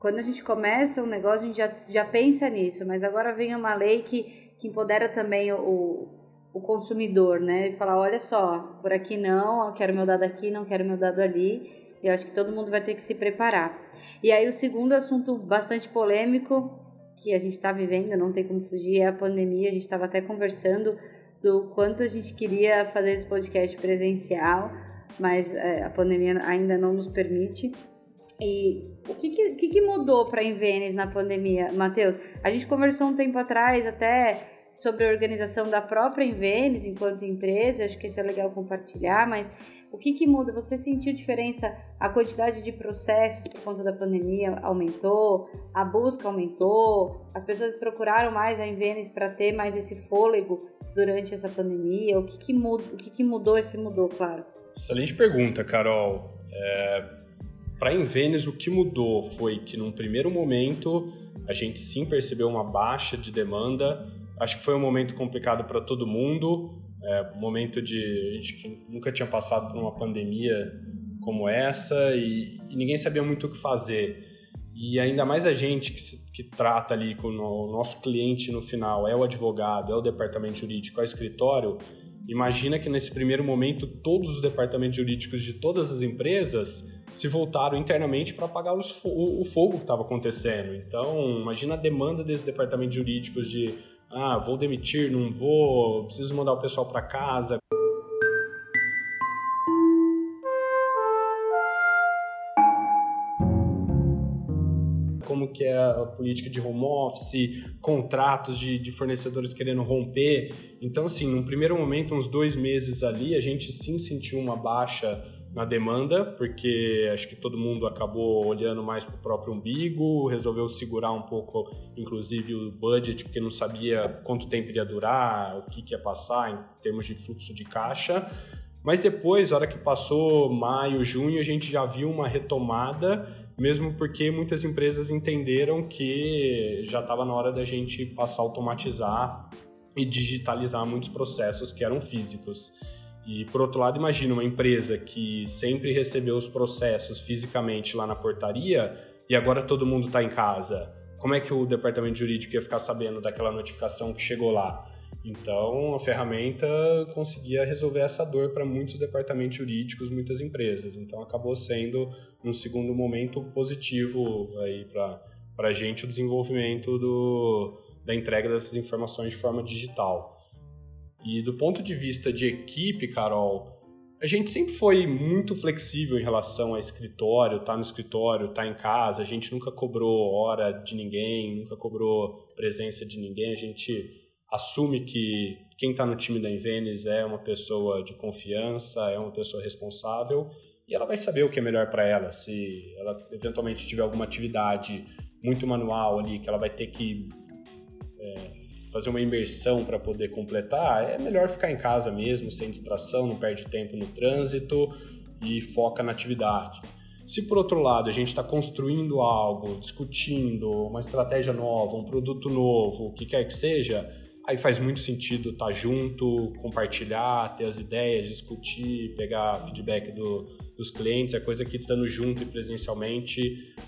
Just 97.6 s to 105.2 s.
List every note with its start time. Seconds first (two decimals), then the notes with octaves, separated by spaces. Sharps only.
97.72 A4
98.22 G6
98.74 B6
99.21 C6
99.67 E4
100.45 C5
100.96 A4
101.53 F5
102.57 G#5
103.40 F2 A2 C3 F#3
103.66 F#2
103.88 C#2 F3
104.48 F2 D#3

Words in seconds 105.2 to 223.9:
como que é a política de home office, contratos de, de, fornecedores querendo romper. Então, assim, num primeiro momento, uns dois meses ali, a gente sim sentiu uma baixa na demanda, porque acho que todo mundo acabou olhando mais para o próprio umbigo, resolveu segurar um pouco, inclusive, o budget, porque não sabia quanto tempo ia durar, o que, que ia passar em termos de fluxo de caixa. Mas depois, a hora que passou maio, junho, a gente já viu uma retomada, mesmo porque muitas empresas entenderam que já estava na hora da gente passar a automatizar e digitalizar muitos processos que eram físicos. E por outro lado, imagina uma empresa que sempre recebeu os processos fisicamente lá na portaria e agora todo mundo está em casa. Como é que o departamento jurídico ia ficar sabendo daquela notificação que chegou lá? Então, a ferramenta conseguia resolver essa dor para muitos departamentos jurídicos, muitas empresas. Então, acabou sendo, num segundo momento, positivo aí para a gente o desenvolvimento do, da entrega dessas informações de forma digital. E do ponto de vista de equipe, Carol, a gente sempre foi muito flexível em relação a escritório, tá no escritório, tá em casa, a gente nunca cobrou hora de ninguém, nunca cobrou presença de ninguém, a gente assume que quem está no time da Invenis é uma pessoa de confiança, é uma pessoa responsável e ela vai saber o que é melhor para ela. Se ela eventualmente tiver alguma atividade muito manual ali que ela vai ter que é, fazer uma imersão para poder completar, é melhor ficar em casa mesmo, sem distração, não perde tempo no trânsito e foca na atividade. Se por outro lado a gente está construindo algo, discutindo uma estratégia nova, um produto novo, o que quer que seja, Aí faz muito sentido estar tá junto, compartilhar, ter as ideias, discutir, pegar feedback do, dos clientes, é coisa que estando junto e presencialmente